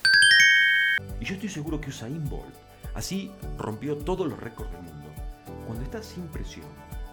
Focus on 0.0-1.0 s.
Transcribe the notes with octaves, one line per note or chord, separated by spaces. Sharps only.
G6
G#6
G7
A#6
C#7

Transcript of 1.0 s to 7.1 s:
Y yo estoy seguro que Usain Bolt así rompió todos los récords del mundo. Cuando está sin presión,